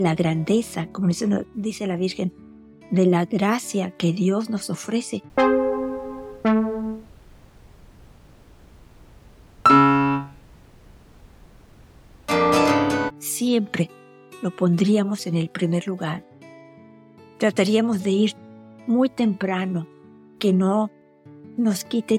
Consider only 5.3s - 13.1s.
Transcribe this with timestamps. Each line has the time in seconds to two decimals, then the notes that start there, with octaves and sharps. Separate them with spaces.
5.38 C4 G#4 C5
6.45 A3
9.66 C#3 E6
12.28 F2 G3 A#3 D4
12.52 B2 B3 E4 E5 A5
12.65 G#2 C#3 A4
12.90 A3 B4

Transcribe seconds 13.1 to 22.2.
siempre lo pondríamos en el primer lugar. Trataríamos de ir muy temprano, que no nos quite